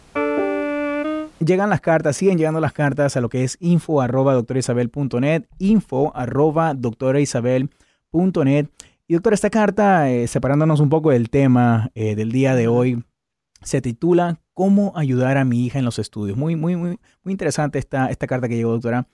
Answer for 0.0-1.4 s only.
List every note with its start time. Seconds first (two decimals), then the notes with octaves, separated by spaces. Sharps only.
0.15 D4 A4
0.37 G4
1.04 D#4